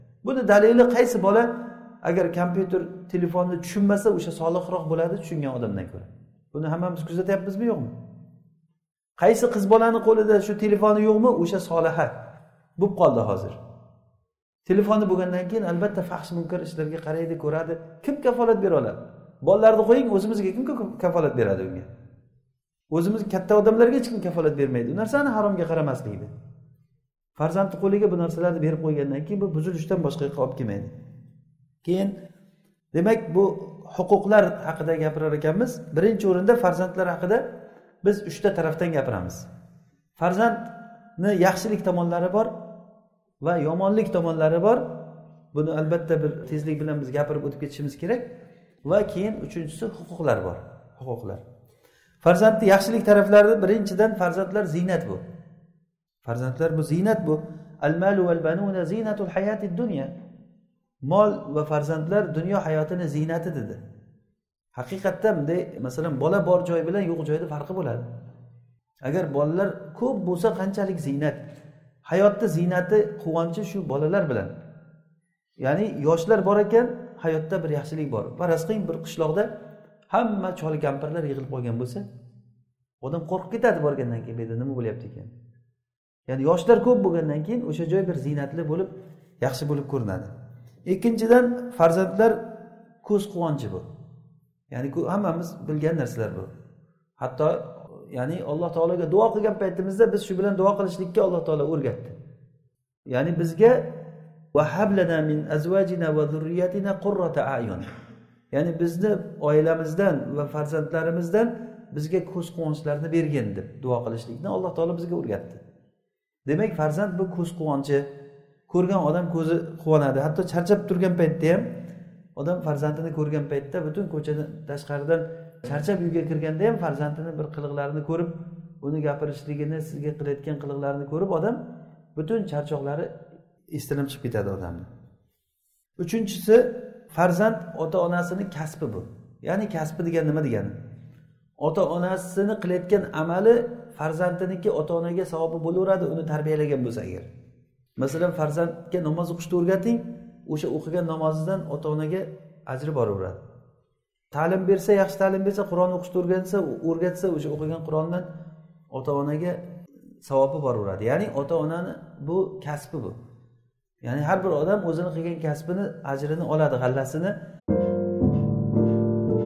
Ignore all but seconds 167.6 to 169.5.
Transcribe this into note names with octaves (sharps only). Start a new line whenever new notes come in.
G2 F3 A#3 F4 C5
A1 G2 D3
A2 F3 A#3 D4 G4
A#2 G3 D4 A4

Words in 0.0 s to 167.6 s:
Buni dalili qaysi bola? Agar kompyuter telefonni tushunmasa o'sha solihroq bo'ladi tushungan odamdan ko'ra. Buni hammamiz kuzatyapmizmi yo'qmi? Qaysi qiz bolani qo'lida shu telefoni yo'qmi? O'sha soliha bo'lib qoldi hozir. Telefoni bo'lgandan keyin albatta faxsh munkar ishlarga qaraydi ko'radi. Kim kafolat bera oladi? Bolalarni qo'ying o'zimizga kim kafolat beradi unga? O'zimiz katta odamlarga hech kim kafolat bermaydi. Bu narsani haromga qaramaslikni. Farzandni qo'liga bu narsalarni berib qo'ygandan keyin bu buzilishdan boshqa yoqqa olib kelmaydi. Keyin demak bu huquqlar haqida gapirar ekanmiz. Birinchi o'rinda farzandlar haqida biz uchta tarafdan gapiramiz. Farzandni yaxshilik tomonlari bor va yomonlik tomonlari bor. Buni albatta bir tezlik bilan biz gapirib o'tib ketishimiz kerak. Va keyin uchinchisi huquqlar bor. Huquqlar. Farzandni yaxshilik taraflari birinchidan farzandlar ziynat bu. Farzandlar bu ziynat bu. Al malu val banuna zinatul hayati dunya. Mol va farzandlar dunyo hayotini ziynati dedi. Haqiqatda bunday masalan bola bor joy bilan yo'q joyda farqi bo'ladi. Agar bolalar ko'p bo'lsa qanchalik ziynat? Hayotni ziynati quvonchi shu bolalar bilan. Ya'ni yoshlar bor ekan hayotda bir yaxshilik bor. Faraz qiling bir qishloqda hamma chol kampirlar yig'ilib qolgan bo'lsa odam qo'rqib ketadi borgandan keyin bu yerda nima bo'lyapti ekan? Ya'ni yoshlar ko'p bo'lgandan keyin o'sha joy bir ziynatli bo'lib yaxshi bo'lib ko'rinadi. Ikkinchidan farzandlar ko'z quvonchi bu. Ya'ni hammamiz bilgan narsalar bu. Hatto ya'ni alloh taologa duo qilgan paytimizda biz shu bilan duo qilishlikka alloh taolo o'rgatdi. Ya'ni bizga min azvajina va zurriyatina qurrata ayun. Ya'ni bizni oilamizdan va farzandlarimizdan bizga ko'z quvonchlarni bergin deb duo qilishlikni alloh taolo bizga o'rgatdi. Demak farzand bu ko'z quvonchi ko'rgan odam ko'zi quvonadi. Hatto charchab turgan paytda ham odam farzandini ko'rgan paytda butun ko'chadan tashqaridan charchab uyga kirganda ham farzandini bir qiliqlarini ko'rib uni gapirishligini sizga qilayotgan qiliqlarini ko'rib odam butun charchoqlari esdan chiqib ketadi odamni. Uchinchisi farzand ota onasini kasbi bu. Ya'ni kasbi degan nima degani? Ota onasini qilayotgan amali farzandiniki ota onaga savobi bo'laveradi uni tarbiyalagan bo'lsa agar. Masalan farzandga namoz o'qishni o'rgating o'sha o'qigan namozidan ota onaga ajri boraveradi. Ta'lim bersa yaxshi ta'lim bersa qur'on o'qishni o'rgansa o'rgatsa o'sha o'qigan qur'ondan ota onaga savobi boraveradi. Ya'ni ota onani bu kasbi bu. Ya'ni har bir odam o'zini qilgan kasbini ajrini oladi g'allasini